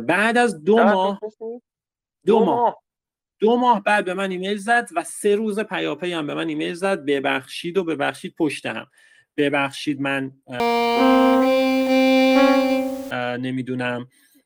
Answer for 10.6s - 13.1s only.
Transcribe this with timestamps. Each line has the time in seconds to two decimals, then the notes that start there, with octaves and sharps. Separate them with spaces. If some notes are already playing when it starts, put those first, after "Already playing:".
Already playing: A#3
10.97 C4
11.43 C4
11.89 C4
12.36 C#4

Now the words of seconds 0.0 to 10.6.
بعد از دو ماه دو ماه. دو ماه بعد به من ایمیل زد و سه روز پیاپی هم به من ایمیل زد. ببخشید و ببخشید پشت هم ببخشید من